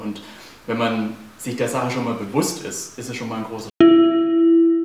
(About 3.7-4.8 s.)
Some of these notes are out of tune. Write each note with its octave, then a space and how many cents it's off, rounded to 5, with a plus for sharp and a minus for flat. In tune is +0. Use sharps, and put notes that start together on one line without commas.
E4 +15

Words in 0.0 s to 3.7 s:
Und wenn man sich der Sache schon mal bewusst ist, ist es schon mal ein großer